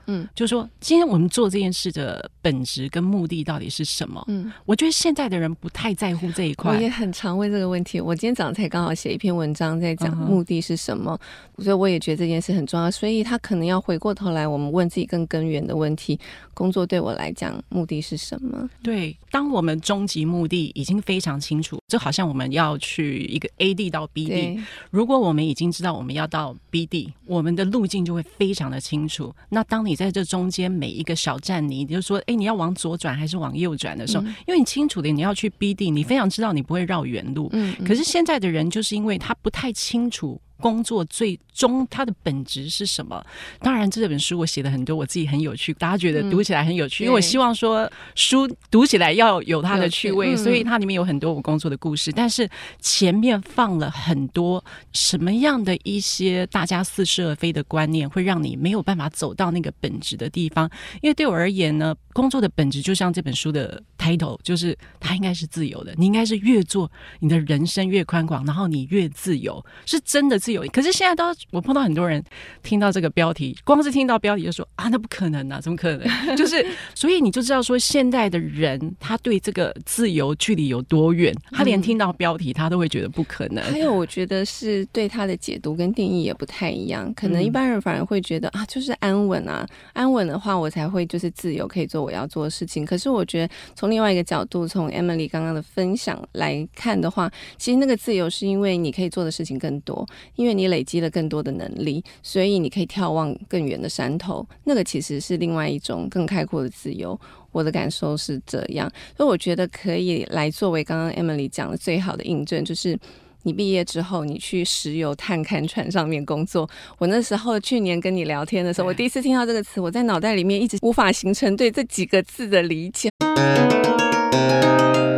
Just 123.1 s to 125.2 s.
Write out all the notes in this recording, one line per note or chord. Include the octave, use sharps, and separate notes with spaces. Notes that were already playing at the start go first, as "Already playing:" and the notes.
D#4
C#3
B3
A3
A#3
C#5
A#4
C3
G#5
D#4
D#5
F5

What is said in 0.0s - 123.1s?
嗯，就是说今天我们做这件事的本质跟目的到底是什么？嗯，我觉得现在的人不太在乎这一块。我也很常问这个问题。我今天早上才刚好写一篇文章，在讲目的是什么，嗯，所以我也觉得这件事很重要。所以他可能要回过头来，我们问自己更根源的问题：工作对我来讲，目的是什么？对，当我们终极目的已经非常清楚，就好像我们要去一个 A 地到 B 地。如果我们已经知道我们要到 B 地，我们的路径就会非常的清楚。那当你在这中间每一个小站，你就说，哎，你要往左转还是往右转的时候，嗯、因为你清楚的你要去 B 地，你非常知道你不会绕远路。嗯，可是现在的人就是因为他不太清楚。工作最终它的本质是什么？当然，这本书我写的很多，我自己很有趣，大家觉得读起来很有趣，嗯、因为我希望说书读起来要有它的趣味，所以它里面有很多我工作的故事。但是前面放了很多什么样的一些大家似是而非的观念，会让你没有办法走到那个本质的地方。因为对我而言呢，工作的本质就像这本书的 title，就是它应该是自由的。你应该是越做你的人生越宽广，然后你越自由，是真的。自由，可是现在都我碰到很多人听到这个标题，光是听到标题就说啊，那不可能啊，怎么可能？就是所以你就知道说，现代的人他对这个自由距离有多远，他连听到标题他都会觉得不可能。还有，我觉得是对他的解读跟定义也不太一样。可能一般人反而会觉得啊，就是安稳啊，安稳的话我才会就是自由，可以做我要做的事情。可是我觉得从另外一个角度，从 Emily 刚刚的分享来看的话，其实那个自由是因为你可以做的事情更多。因为你累积了更多的能力，所以你可以眺望更远的山头。那个其实是另外一种更开阔的自由。我的感受是这样，所以我觉得可以来作为刚刚 Emily 讲的最好的印证，就是 你毕业之后，你去石油探勘船上面工作。我那时候去年跟你聊天的时候，我第一次听到这个词，我在脑袋里面一直无法形成对这几个字的理解。